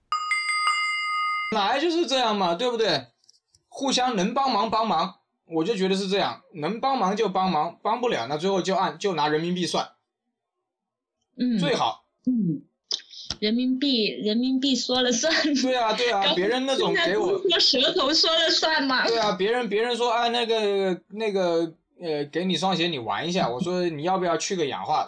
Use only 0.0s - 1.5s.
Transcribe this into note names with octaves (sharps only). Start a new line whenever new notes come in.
D#6
C7
C7
D#6